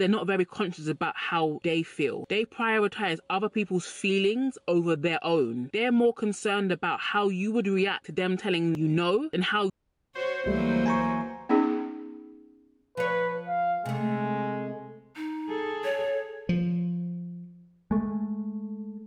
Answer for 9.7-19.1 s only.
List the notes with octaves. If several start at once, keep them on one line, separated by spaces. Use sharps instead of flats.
F#4 C5 C#5
C#2 E3 F#3 G3 A3 A#3
G#5 A#5 C#6
B3 C#4 D#4 G#4
F3 B4 C#5
F5
C3 G#3 A3
D#4
G#4 A4
C#5
F3
G#3 A3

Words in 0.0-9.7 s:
they're not very conscious about how they feel. They prioritize other people's feelings over their own. They're more concerned about how you would react to them telling you no and how